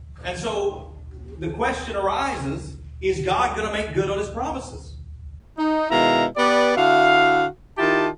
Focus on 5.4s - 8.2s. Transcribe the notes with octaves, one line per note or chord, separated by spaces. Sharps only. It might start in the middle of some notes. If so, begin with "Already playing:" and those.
D#4
B2 D#3 G#3 E4 F5 A#5
B3 G4 B4 D5
D3 E4 F#4 E5 F5
D#3 E4 F4 G4 A5